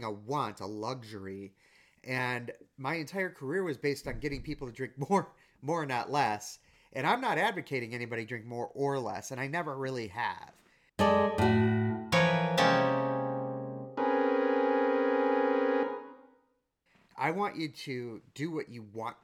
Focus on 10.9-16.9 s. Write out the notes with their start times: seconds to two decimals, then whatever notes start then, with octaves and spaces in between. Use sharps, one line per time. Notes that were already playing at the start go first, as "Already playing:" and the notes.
10.99 G#3 A4 D5
11.38 A2 F#4
12.12 E3 F3 A#4 B4 C#5
12.57 C3 G#3 A#3 C#4 G4 A5
13.97 C4 C#4 G#4 A#4 B4